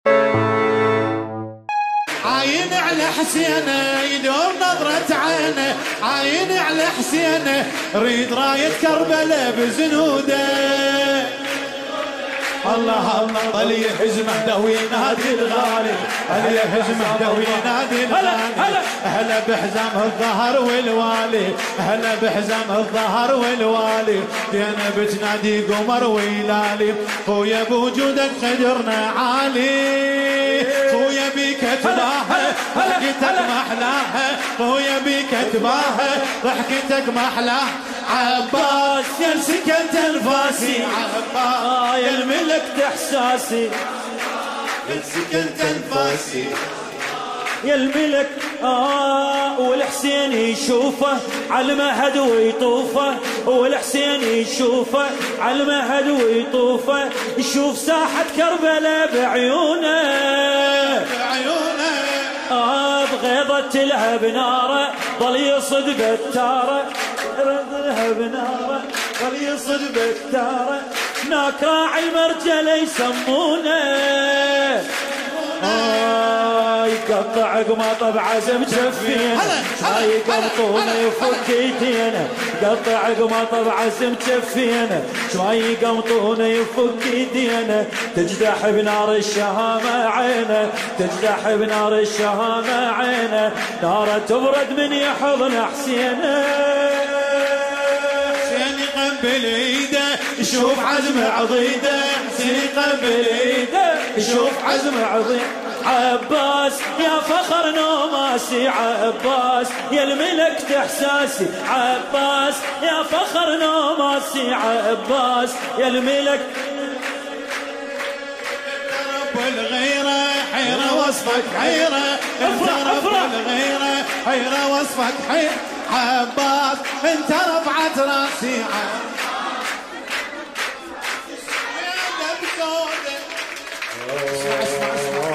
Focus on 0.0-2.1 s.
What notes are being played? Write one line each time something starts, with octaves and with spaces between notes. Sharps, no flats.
C#3 A3 C#5
A2
G#5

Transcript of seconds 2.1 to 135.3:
عاين على حسينه. يدور نظرة عينه عاين على حسينه. ريد راية كربلاء بزنوده. الله الله. طلي حزمه دوي نادي الغالي؟ طلي حزمه دوي نادي الغالي؟ هلا بحزام الظهر والوالي. هلا بحزام الظهر والوالي. دينا بتنادي قمر ويلالي. خويا بوجودك قدرنا عالي. خويا بيك تباها ضحكتك محلاها خويا بيك تباها ضحكتك محلاها عباس يا سكنت انفاسي عباس آه يا الملك إحساسي. يا سكنت انفاسي يا الملك آه والحسين يشوفه على المهد ويطوفه. والحسين يشوفه على المهد ويطوفه. يشوف ساحة كربلاء بعيونه. بعيونه. آه بغيضة تلهب ناره ظل يصد بتاره لها بناره بتاره هناك راعي المرجله يسمونه يقطع قماطه بعزم جفينة. ما يقمطونه يفك ايدينا. قطع قماطه بعزم جفينة. شوي يقمطونه يفك ايدينا. تجدح بنار الشهامة عينه. تجدح بنار الشهامة عينه. نارة تبرد من يحضن حسينه. ايده يشوف عزم عضيده. حسين يقبل ايده يشوف عزم عظيم عباس يا فخر نوماسي عباس يا الملك احساسي عباس يا فخر نوماسي عباس يا الملك. الغيرة حيرة وصفك حيرة. انت افرح، افرح. الغيرة حيرة وصفك حيرة. عباس انت رفعت راسي عباس